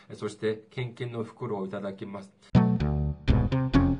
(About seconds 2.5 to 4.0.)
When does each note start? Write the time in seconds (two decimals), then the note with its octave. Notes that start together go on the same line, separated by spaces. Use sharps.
2.55 B2 F#3 A3
2.80 D2
3.28 D#1 C2 G#2 B2
3.52 C3
3.73 E1 F2 C3 C#4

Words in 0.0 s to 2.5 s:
そして、献金の袋をいただきます。